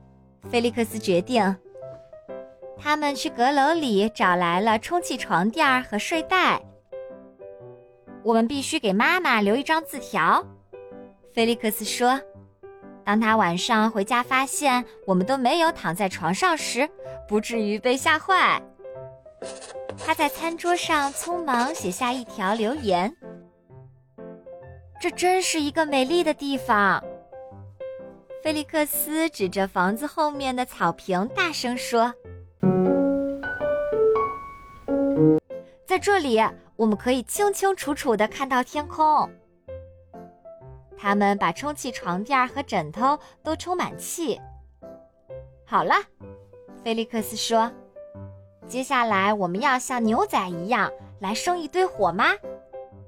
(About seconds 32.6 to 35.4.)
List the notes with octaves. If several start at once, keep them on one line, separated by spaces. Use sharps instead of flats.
F#3
C#4
F#6
D5
A4
C#6
C#4
D#3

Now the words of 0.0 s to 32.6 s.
菲利克斯决定。他们去阁楼里找来了充气床垫和睡袋。我们必须给妈妈留一张字条，菲利克斯说：“当他晚上回家发现我们都没有躺在床上时，不至于被吓坏。”他在餐桌上匆忙写下一条留言。这真是一个美丽的地方。菲利克斯指着房子后面的草坪，大声说